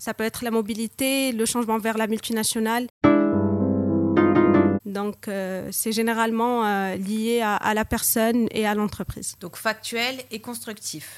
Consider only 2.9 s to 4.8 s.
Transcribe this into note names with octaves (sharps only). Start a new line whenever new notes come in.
G#3 D4 E4
G2
C4
E3
G#3 D#4 F4
D#4 F4
G2
D4 E4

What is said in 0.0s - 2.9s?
Ça peut être la mobilité, le changement vers la multinationale.